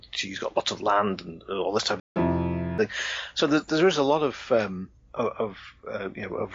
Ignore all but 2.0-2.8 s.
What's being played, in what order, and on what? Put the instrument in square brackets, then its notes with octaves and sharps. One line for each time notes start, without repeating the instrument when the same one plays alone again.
[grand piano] F2 C3 F3 E4